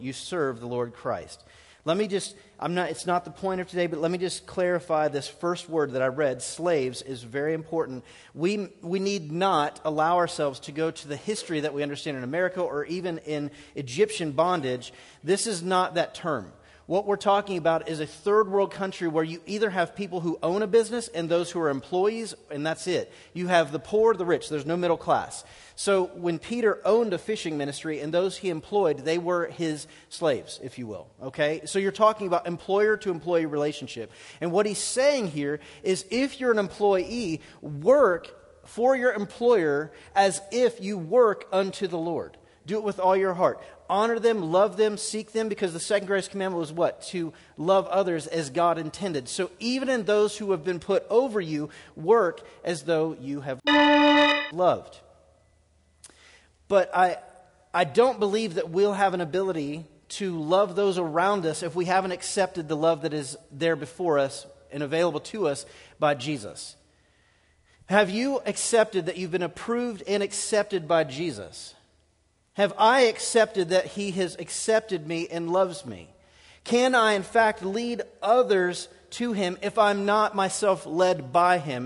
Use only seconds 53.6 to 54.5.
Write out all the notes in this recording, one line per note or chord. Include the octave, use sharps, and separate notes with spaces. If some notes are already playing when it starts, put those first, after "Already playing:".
D4 D5 B5 D#6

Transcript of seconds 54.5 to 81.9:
loved. But I, I don't believe that we'll have an ability to love those around us if we haven't accepted the love that is there before us and available to us by Jesus. Have you accepted that you've been approved and accepted by Jesus? Have I accepted that He has accepted me and loves me? Can I, in fact, lead others to Him if I'm not myself led by Him?